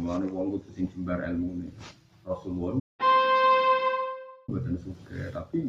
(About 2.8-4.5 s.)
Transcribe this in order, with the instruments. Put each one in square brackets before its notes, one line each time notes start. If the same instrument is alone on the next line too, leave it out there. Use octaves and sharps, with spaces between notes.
[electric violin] C5 C6